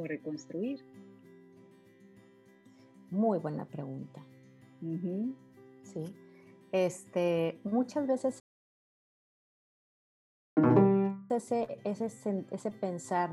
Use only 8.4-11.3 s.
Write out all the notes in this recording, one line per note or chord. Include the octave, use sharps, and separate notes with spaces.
D#3
B2
D#3
G3